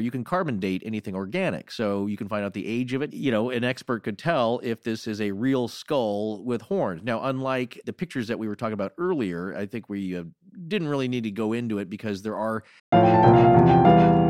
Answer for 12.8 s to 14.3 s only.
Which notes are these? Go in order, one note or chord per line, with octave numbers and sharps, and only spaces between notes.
A2 F3 F5
G5
A5
C2 A#2 F3 G5
F5
F5
E2 C3 F3
G5
E2 E3 G3 F5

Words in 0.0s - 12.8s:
You can carbon date anything organic. So you can find out the age of it. You know, an expert could tell if this is a real skull with horns. Now, unlike the pictures that we were talking about earlier, I think we uh, didn't really need to go into it because there are